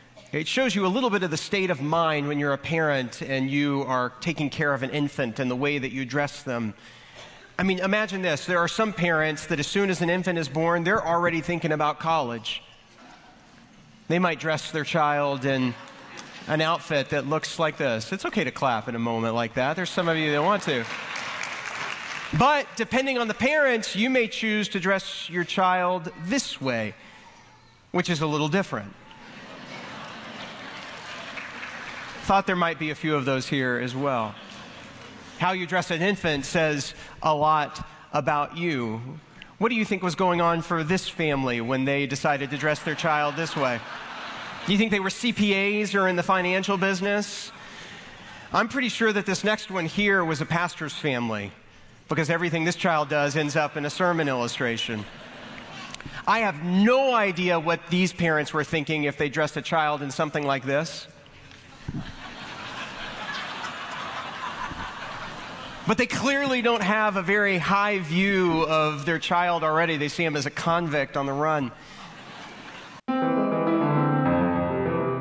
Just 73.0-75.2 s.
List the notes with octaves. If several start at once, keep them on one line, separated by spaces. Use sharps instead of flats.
C4
E3
G#3
E3
E4
D3
C4
C4
F2
F2
F2
C3
E3
C3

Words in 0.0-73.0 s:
It shows you a little bit of the state of mind when you're a parent and you are taking care of an infant and the way that you dress them. I mean, imagine this. There are some parents that as soon as an infant is born, they're already thinking about college. They might dress their child in an outfit that looks like this. It's okay to clap in a moment like that. There's some of you that want to. But depending on the parents, you may choose to dress your child this way, which is a little different. Thought there might be a few of those here as well. How you dress an infant says a lot about you. What do you think was going on for this family when they decided to dress their child this way? Do you think they were CPAs or in the financial business? I'm pretty sure that this next one here was a pastor's family because everything this child does ends up in a sermon illustration. I have no idea what these parents were thinking if they dressed a child in something like this. But they clearly don't have a very high view of their child already. They see him as a convict on the run.